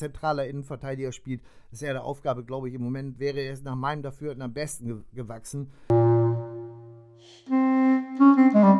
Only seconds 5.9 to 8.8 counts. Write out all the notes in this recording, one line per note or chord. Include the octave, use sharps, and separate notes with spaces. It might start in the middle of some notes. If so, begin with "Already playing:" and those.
Already playing: A#2
C4
C#4
C4
G#3
G3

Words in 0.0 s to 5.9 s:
zentraler Innenverteidiger spielt, ist er der Aufgabe, glaube ich, im Moment wäre er nach meinem Dafürhalten am besten gewachsen.